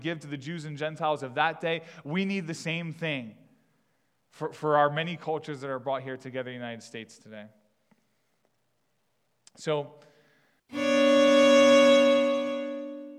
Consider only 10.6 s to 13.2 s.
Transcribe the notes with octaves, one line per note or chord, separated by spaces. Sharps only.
B3 D4 C#5